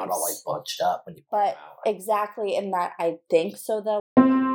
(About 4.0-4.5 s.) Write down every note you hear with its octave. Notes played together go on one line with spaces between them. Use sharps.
C4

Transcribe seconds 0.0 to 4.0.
Not all like bunched up when you But exactly in that I think so the